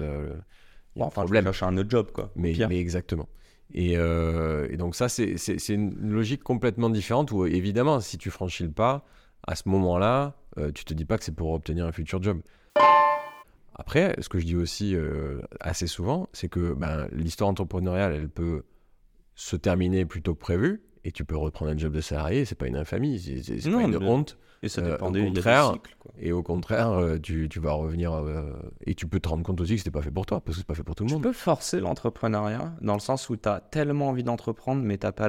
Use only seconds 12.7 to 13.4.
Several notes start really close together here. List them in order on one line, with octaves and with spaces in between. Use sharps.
D5 C6 A5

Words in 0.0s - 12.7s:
y a un Enfin, tu problème. cherches un autre job, quoi. Mais, exactement. Et, et donc ça, c'est une logique complètement différente où évidemment, si tu franchis le pas, à ce moment-là, euh, tu te dis pas que c'est pour obtenir un futur job.